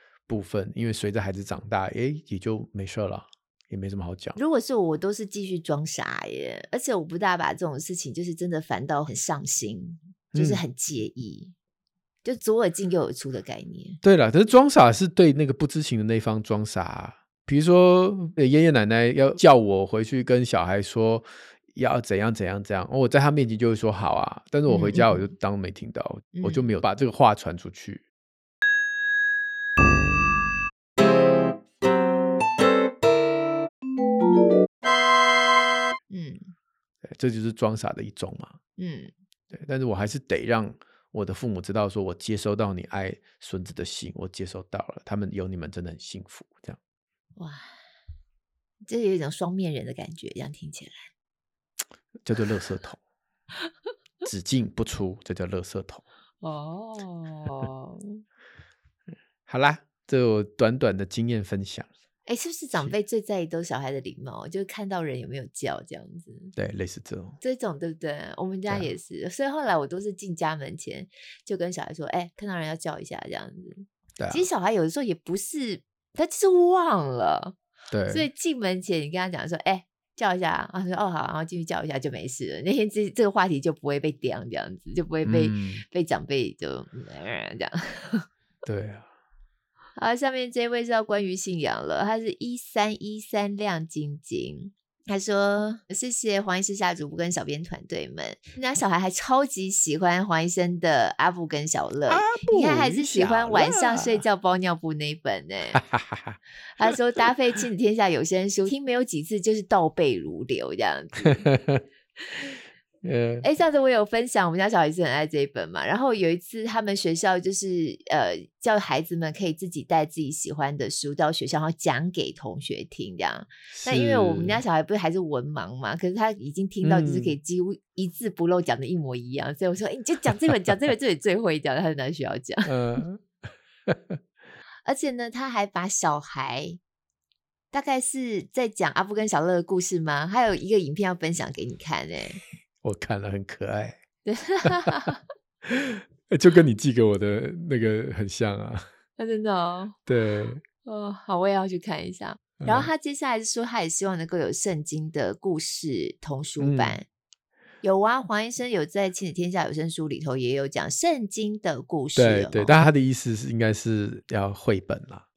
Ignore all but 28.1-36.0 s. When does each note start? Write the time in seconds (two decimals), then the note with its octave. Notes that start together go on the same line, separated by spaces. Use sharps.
28.62 G#6
29.77 G1 C#2 D6 E7
30.98 C#3 F3 G#3 C4 E4 G4
31.82 F#3 C4 G4
32.40 A5
32.58 G3 C4 C#4 A4 B4 C5
33.03 D3 E4 A#4
33.82 C4
33.97 A3 B4 G5
34.20 F#3 A#3 F4 A5 A#5
34.33 E4 G#4 A#4 D5
34.50 F#3 D4 F#4 A4 B4 D#5
34.85 B3 E5 C6 G6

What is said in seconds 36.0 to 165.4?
嗯，对，这就是装傻的一种嘛。嗯，对，但是我还是得让我的父母知道，说我接收到你爱孙子的心，我接收到了，他们有你们真的很幸福。这样，哇，这有一种双面人的感觉，这样听起来叫做垃圾桶，只进不出，这叫垃圾桶。哦。好啦，这我短短的经验分享。哎，是不是长辈最在意都是小孩的礼貌？就是看到人有没有叫这样子。对，类似这种。这种对不对？我们家也是，所以后来我都是进家门前就跟小孩说：“哎，看到人要叫一下这样子。”对。其实小孩有的时候也不是，他就是忘了。对。所以进门前你跟他讲说：“哎，叫一下。”他说：“哦好。”然后进去叫一下就没事了。那天这这个话题就不会被刁这样子，就不会被被长辈就这样。对啊。好，下面这位是要关于信仰了，他是一三一三亮晶晶，他说：“谢谢黄医师下主播跟小编团队们，人家小孩还超级喜欢黄医生的阿布跟小乐，你看还是喜欢晚上睡觉包尿布那一本呢。”他说：“搭配亲子天下有声书，听没有几次就是倒背如流这样子。”哎、欸，上次我有分享，我们家小孩子很爱这一本嘛。然后有一次，他们学校就是呃，叫孩子们可以自己带自己喜欢的书到学校，然后讲给同学听这样。那因为我们家小孩不是还是文盲嘛，可是他已经听到就是可以几乎一字不漏讲的一模一样，嗯、所以我说，哎、欸，你就讲这本，讲这本，这里最会讲，他就拿学校讲。嗯、而且呢，他还把小孩大概是在讲阿布跟小乐的故事吗？还有一个影片要分享给你看哎、欸。我看了很可爱，就跟你寄给我的那个很像啊！那真的哦，对，哦，好，我也要去看一下。然后他接下来是说，他也希望能够有圣经的故事童书版。嗯、有啊，黄医生有在《亲子天下有声书》里头也有讲圣经的故事。对对，但他的意思是应该是要绘本啦。